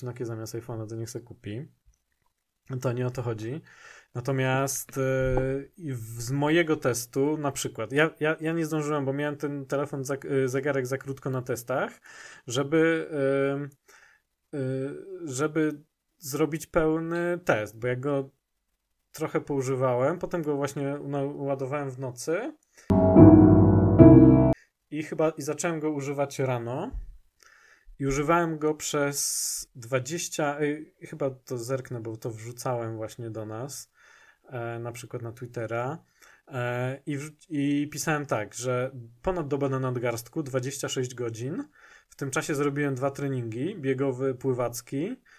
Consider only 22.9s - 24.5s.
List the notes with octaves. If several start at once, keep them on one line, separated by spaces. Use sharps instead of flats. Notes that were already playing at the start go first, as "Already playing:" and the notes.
Already playing: G1 F#2 G3
A1 G2 D#3 F#3 E4
C2 C3 D#3 E4